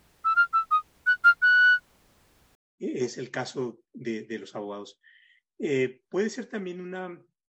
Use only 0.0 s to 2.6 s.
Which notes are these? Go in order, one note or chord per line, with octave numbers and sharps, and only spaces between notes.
E6
F6
E6
D#6
F#6
F6
F#6